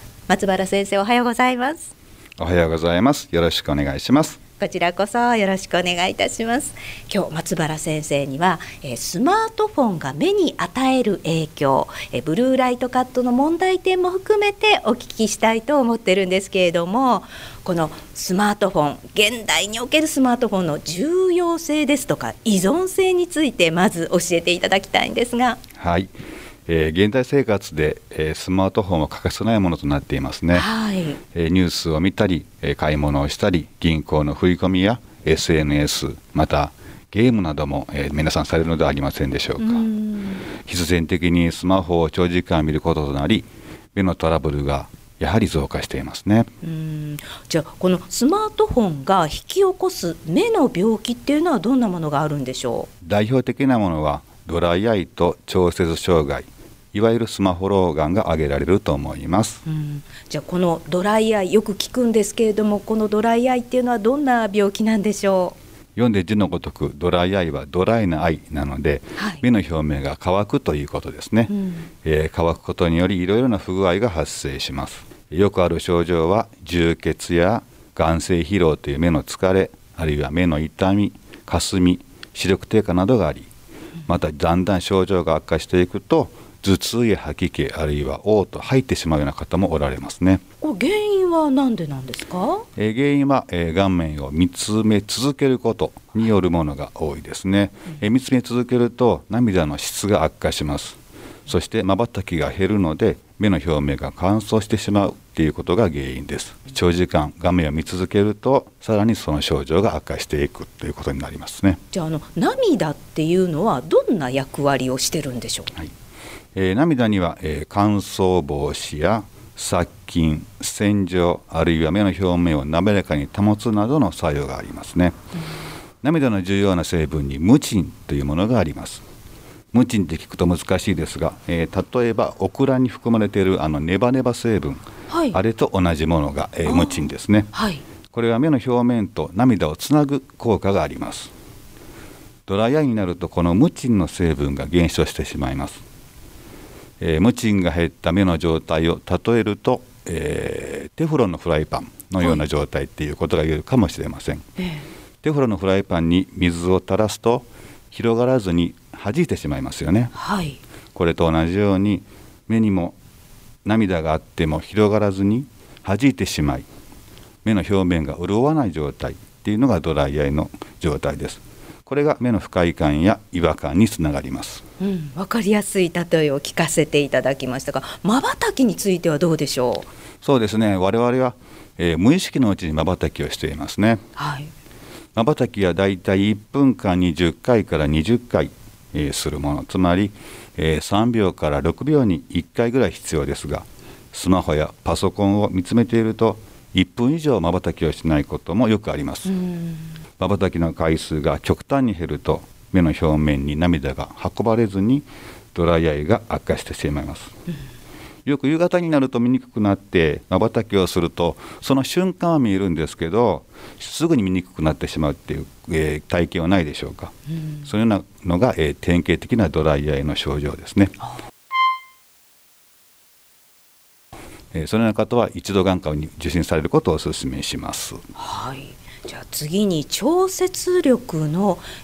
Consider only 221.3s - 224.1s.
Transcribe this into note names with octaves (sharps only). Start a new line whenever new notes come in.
C6